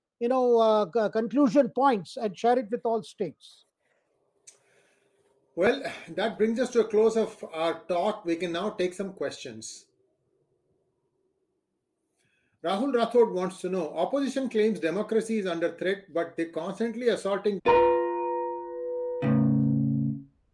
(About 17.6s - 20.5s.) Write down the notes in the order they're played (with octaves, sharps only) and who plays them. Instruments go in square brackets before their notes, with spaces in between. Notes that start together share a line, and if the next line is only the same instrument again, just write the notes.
[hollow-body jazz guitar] F4 [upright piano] B4 A#5
[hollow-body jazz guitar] A2 C#3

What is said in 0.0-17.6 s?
you know uh, conclusion points and share it with all states well that brings us to a close of our talk we can now take some questions Rahul Rathod wants to know opposition claims democracy is under threat, but they're constantly assaulting